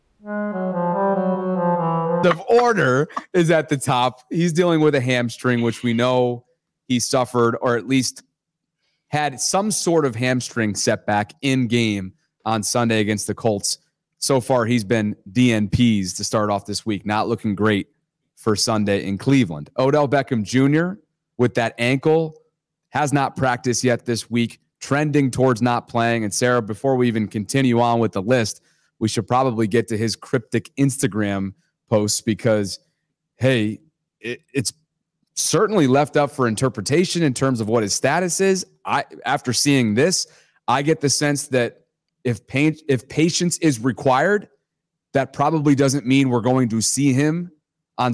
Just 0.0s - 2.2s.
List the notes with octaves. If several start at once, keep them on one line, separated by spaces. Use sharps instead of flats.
G#3
F#3
F3
G3
F#3
F#3
F3
E3
F3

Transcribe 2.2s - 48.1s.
of order, is at the top. He's dealing with a hamstring, which we know he suffered, or at least had some sort of hamstring setback in game on Sunday against the Colts. So far, he's been DNPs to start off this week, not looking great for Sunday in Cleveland. Odell Beckham Jr. with that ankle has not practiced yet this week, trending towards not playing. And Sarah, before we even continue on with the list, we should probably get to his cryptic Instagram posts because, hey, it, it's certainly left up for interpretation in terms of what his status is. I after seeing this, I get the sense that if pain, if patience is required, that probably doesn't mean we're going to see him on